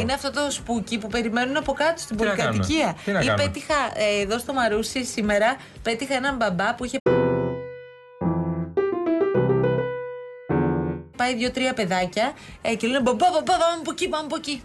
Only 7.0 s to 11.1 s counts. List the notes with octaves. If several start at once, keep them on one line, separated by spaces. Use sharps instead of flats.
E2 C3 F3 B4
F2 E3
G4
F4
E4
G4
C2 C3 E3 B4
G4
B4
B4
E2 D3 F3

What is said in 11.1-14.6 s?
πάει δύο-τρία παιδάκια ε, και λένε Μπαμπά, μπαμπά, πάμε από εκεί, πάμε από εκεί.